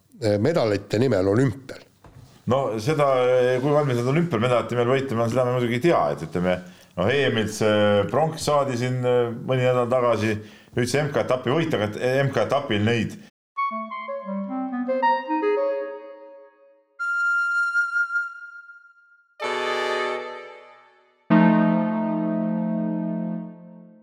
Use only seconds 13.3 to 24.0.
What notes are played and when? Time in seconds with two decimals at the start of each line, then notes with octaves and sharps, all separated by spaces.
13.58 C#6
13.71 A3
13.91 C6
14.08 C#5
14.24 G3
14.47 C4
14.71 B3
14.88 C5
15.03 A#5
15.29 D#4
15.42 G#4
15.57 C#5
16.99 F6
19.41 B2 G#4 A4 D5 D#5
21.30 F3 A3 D#4